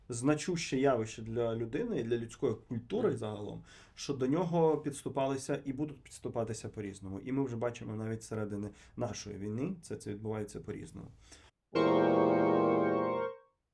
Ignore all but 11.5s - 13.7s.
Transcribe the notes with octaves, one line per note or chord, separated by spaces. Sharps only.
E2 A#2 G#3 G4 A#4 C5 C#6